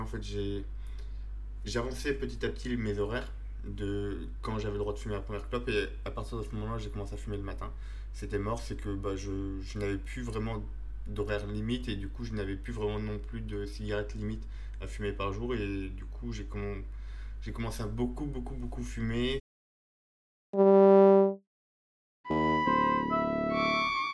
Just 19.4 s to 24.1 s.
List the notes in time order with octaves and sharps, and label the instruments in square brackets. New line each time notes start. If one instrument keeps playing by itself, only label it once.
[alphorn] G3
[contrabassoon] D#2 [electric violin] B5
[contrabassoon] D1 [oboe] C5
[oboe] E5
[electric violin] C#6 D6